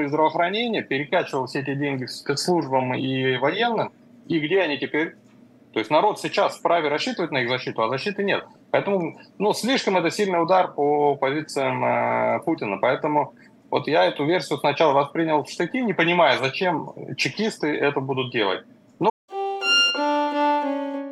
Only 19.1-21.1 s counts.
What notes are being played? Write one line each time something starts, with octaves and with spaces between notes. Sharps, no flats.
G4
F6
D4
D4
C#4